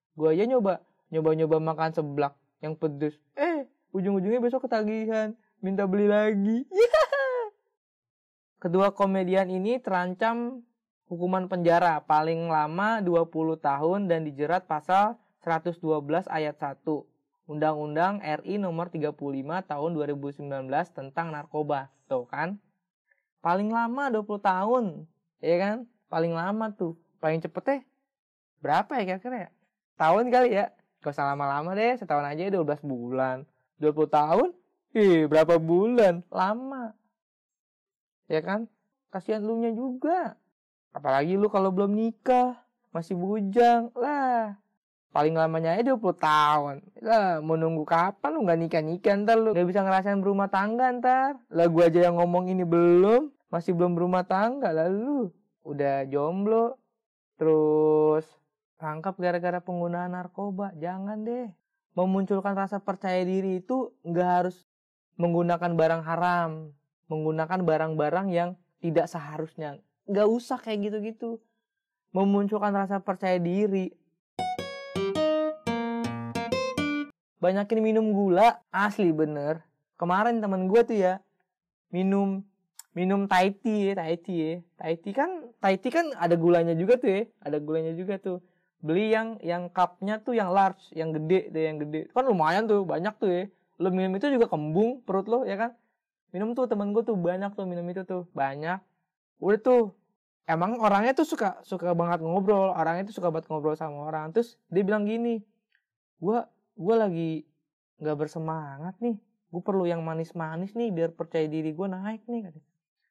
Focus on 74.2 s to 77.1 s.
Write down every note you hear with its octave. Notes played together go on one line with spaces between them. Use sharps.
F#5
C#5
G3
D#4
A#3
A#2
A#3
C5
D4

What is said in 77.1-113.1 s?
banyakin minum gula? Asli bener. Kemarin temen gue tuh ya minum minum Thai tea ya Thai tea. Ya Thai tea kan Thai tea kan ada gulanya juga tuh ya ada gulanya juga tuh. Beli yang yang cupnya tuh yang large yang gede deh yang gede. Kan lumayan tuh banyak tuh ya. Lo minum itu juga kembung perut lo ya kan? Minum tuh temen gue tuh banyak tuh minum itu tuh banyak. Udah tuh emang orangnya tuh suka suka banget ngobrol orangnya tuh suka banget ngobrol sama orang. Terus dia bilang gini gue gue lagi nggak bersemangat nih. Gue perlu yang manis-manis nih biar percaya diri gue naik nih katanya.